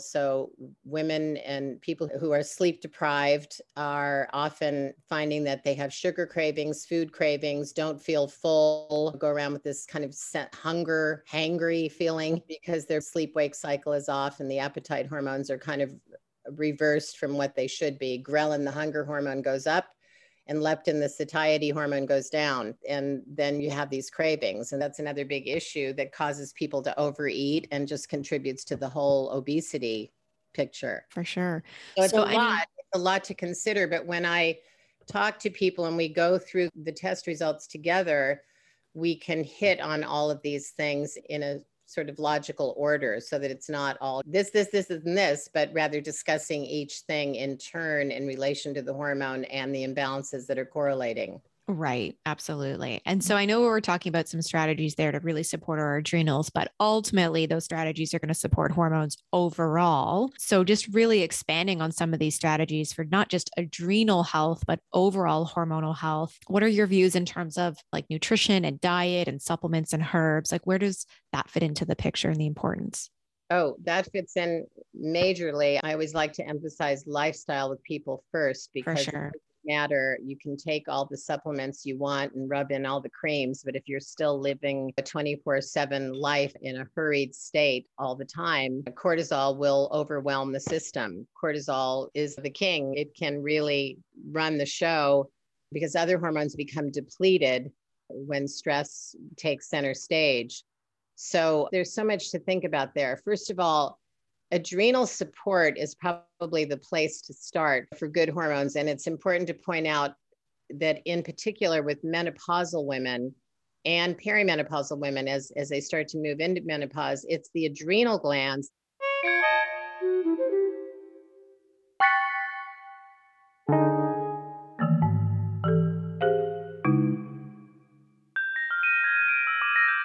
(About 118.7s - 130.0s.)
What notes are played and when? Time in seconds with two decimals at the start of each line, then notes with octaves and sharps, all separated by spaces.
119.02 C#5
119.23 F4 G#6 C#7 D7
119.42 D#5 A5
120.01 F#4
120.24 E4
120.39 C5
120.51 G4
122.00 G5 C#6 F#6 A6 B6 C#7
123.69 D3 D#4 G#4 G#5
124.79 D#3 E3 A3 A#3
125.02 G#2
125.64 E3 G4 A4
126.21 G4 G#4 C5 F5
126.85 C#3 G#3 D#4 E4
128.36 G6
128.56 A#6
128.71 F6
128.83 D#7
129.04 G#6
129.28 D7
129.47 E6
129.62 D6
129.76 A#6
129.88 G6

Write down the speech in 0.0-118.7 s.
So, women and people who are sleep deprived are often finding that they have sugar cravings, food cravings, don't feel full, go around with this kind of hunger, hangry feeling because their sleep wake cycle is off and the appetite hormones are kind of reversed from what they should be. Ghrelin, the hunger hormone, goes up, and leptin, the satiety hormone, goes down. And then you have these cravings. And that's another big issue that causes people to overeat and just contributes to the whole obesity picture. For sure. So it's so a lot. It's a lot to consider. But when I talk to people and we go through the test results together, we can hit on all of these things in a sort of logical order so that it's not all this, this, this, and this, but rather discussing each thing in turn in relation to the hormone and the imbalances that are correlating. Right, absolutely. And so mm. I know we were talking about some strategies there to really support our adrenals, but ultimately those strategies are going to support hormones overall. So just really expanding on some of these strategies for not just adrenal health, but overall hormonal health. What are your views in terms of like nutrition and diet and supplements and herbs? Like where does that fit into the picture and the importance? Oh, that fits in majorly. I always like to emphasize lifestyle with people first because sure matter. You can take all the supplements you want and rub in all the creams, but if you're still living a 24 7 life in a hurried state all the time, cortisol will overwhelm the system. Cortisol is the king, it can really run the show because other hormones become depleted when stress takes center stage. So there's so much to think about there. First of all, adrenal support is probably the place to start for good hormones. And it's important to point out that, in particular, with menopausal women and perimenopausal women, as, as they start to move into menopause, it's the adrenal glands